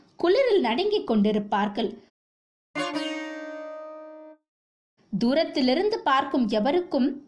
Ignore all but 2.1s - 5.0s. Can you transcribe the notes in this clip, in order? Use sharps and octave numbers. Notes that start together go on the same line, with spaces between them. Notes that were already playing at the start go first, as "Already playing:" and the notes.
D4 F4 C#5
D4 D#4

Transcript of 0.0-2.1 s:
குளிரில் நடுங்கிக் கொண்டிருப்பார்கள்.